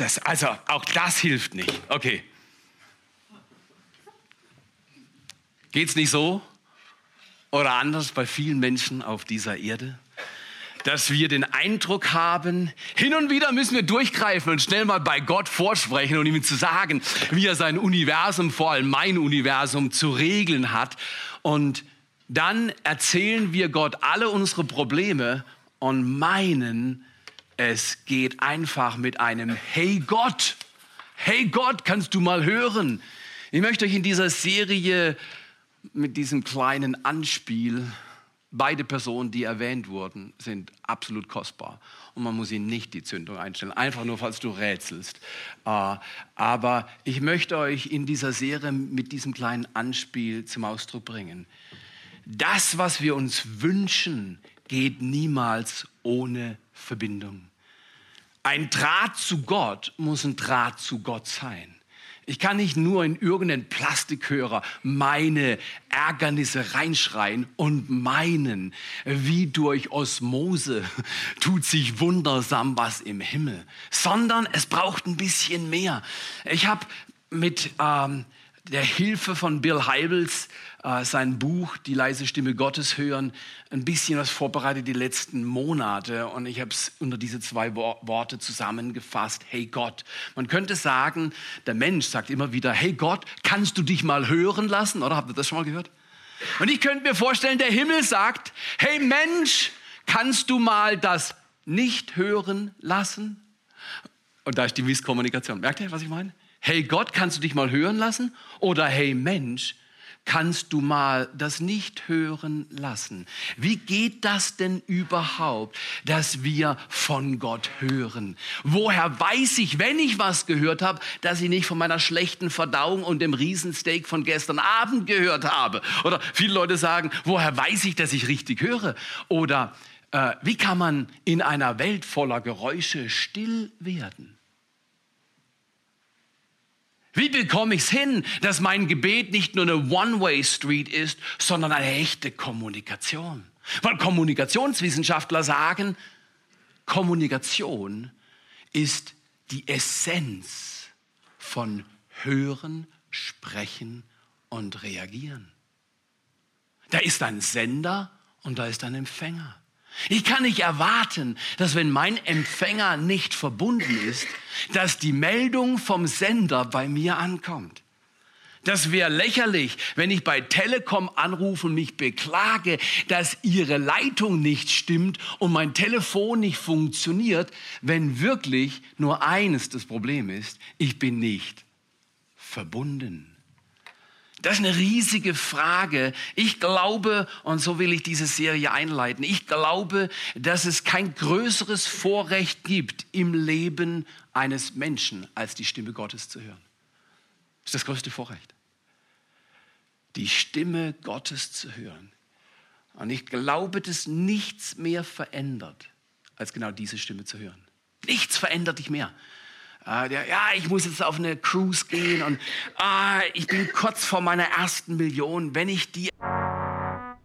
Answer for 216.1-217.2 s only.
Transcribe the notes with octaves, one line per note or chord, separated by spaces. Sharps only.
F#2 D3 F#3 A#3
B3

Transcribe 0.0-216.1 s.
das. Also auch das hilft nicht. Okay. Geht's nicht so oder anders bei vielen Menschen auf dieser Erde? Dass wir den Eindruck haben, hin und wieder müssen wir durchgreifen und schnell mal bei Gott vorsprechen und ihm zu sagen, wie er sein Universum, vor allem mein Universum, zu regeln hat. Und dann erzählen wir Gott alle unsere Probleme und meinen, es geht einfach mit einem Hey Gott, Hey Gott, kannst du mal hören? Ich möchte euch in dieser Serie mit diesem kleinen Anspiel Beide Personen, die erwähnt wurden, sind absolut kostbar. Und man muss ihnen nicht die Zündung einstellen. Einfach nur, falls du rätselst. Äh, aber ich möchte euch in dieser Serie mit diesem kleinen Anspiel zum Ausdruck bringen. Das, was wir uns wünschen, geht niemals ohne Verbindung. Ein Draht zu Gott muss ein Draht zu Gott sein. Ich kann nicht nur in irgendeinen Plastikhörer meine Ärgernisse reinschreien und meinen, wie durch Osmose tut sich wundersam was im Himmel, sondern es braucht ein bisschen mehr. Ich habe mit ähm, der Hilfe von Bill Heibels, äh, sein Buch Die leise Stimme Gottes hören, ein bisschen was vorbereitet die letzten Monate und ich habe es unter diese zwei Worte zusammengefasst. Hey Gott. Man könnte sagen, der Mensch sagt immer wieder, hey Gott, kannst du dich mal hören lassen? Oder habt ihr das schon mal gehört? Und ich könnte mir vorstellen, der Himmel sagt, hey Mensch, kannst du mal das nicht hören lassen? Und da ist die Misskommunikation. Merkt ihr, was ich meine? Hey Gott, kannst du dich mal hören lassen? Oder hey Mensch, kannst du mal das nicht hören lassen? Wie geht das denn überhaupt, dass wir von Gott hören? Woher weiß ich, wenn ich was gehört habe, dass ich nicht von meiner schlechten Verdauung und dem Riesensteak von gestern Abend gehört habe? Oder viele Leute sagen, woher weiß ich, dass ich richtig höre? Oder äh, wie kann man in einer Welt voller Geräusche still werden? Wie bekomme ich es hin, dass mein Gebet nicht nur eine One-Way-Street ist, sondern eine echte Kommunikation? Weil Kommunikationswissenschaftler sagen, Kommunikation ist die Essenz von Hören, Sprechen und Reagieren. Da ist ein Sender und da ist ein Empfänger. Ich kann nicht erwarten, dass wenn mein Empfänger nicht verbunden ist, dass die Meldung vom Sender bei mir ankommt. Das wäre lächerlich, wenn ich bei Telekom anrufe und mich beklage, dass ihre Leitung nicht stimmt und mein Telefon nicht funktioniert, wenn wirklich nur eines das Problem ist, ich bin nicht verbunden. Das ist eine riesige Frage. Ich glaube, und so will ich diese Serie einleiten, ich glaube, dass es kein größeres Vorrecht gibt im Leben eines Menschen, als die Stimme Gottes zu hören. Das ist das größte Vorrecht. Die Stimme Gottes zu hören. Und ich glaube, dass nichts mehr verändert, als genau diese Stimme zu hören. Nichts verändert dich mehr. Äh, ja, ich muss jetzt auf eine Cruise gehen und ah, ich bin kurz vor meiner ersten Million. Wenn ich die